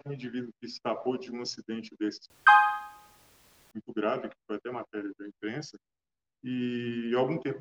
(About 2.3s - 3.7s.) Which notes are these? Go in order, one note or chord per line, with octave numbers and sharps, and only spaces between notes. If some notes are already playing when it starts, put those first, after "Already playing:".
G#5 C6 D#6 G6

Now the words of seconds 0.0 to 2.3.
de um indivíduo que escapou de um acidente desses